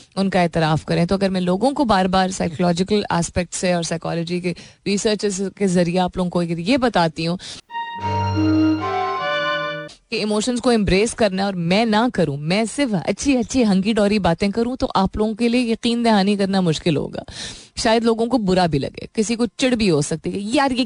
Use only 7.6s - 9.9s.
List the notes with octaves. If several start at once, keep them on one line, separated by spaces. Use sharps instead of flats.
A#5
G2 D3 A#5 F6
D#4
G4 E5 F#5 C6
D#3 D5 F#6